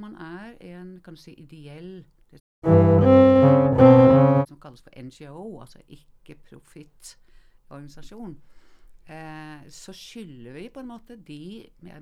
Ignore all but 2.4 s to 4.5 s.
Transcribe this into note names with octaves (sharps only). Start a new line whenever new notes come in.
G2 E3
C4
C#3
B2 C4
C#3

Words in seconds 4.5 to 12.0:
som kalles for NGO, altså ikke-profitt-organisasjon, eh, så skylder vi på en måte de, er